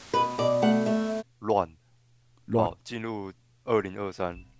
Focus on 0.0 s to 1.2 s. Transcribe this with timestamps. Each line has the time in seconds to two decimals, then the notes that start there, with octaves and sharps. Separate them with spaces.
0.14 B2 B4
0.38 B2 D5
0.62 A3 F#5
0.86 A3 E5